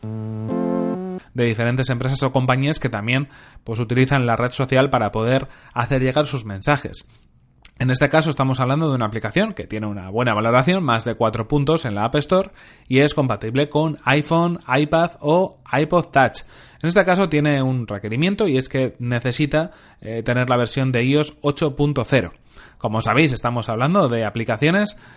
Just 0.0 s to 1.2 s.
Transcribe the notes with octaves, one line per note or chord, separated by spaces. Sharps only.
A2
F3 A3 C4
F#3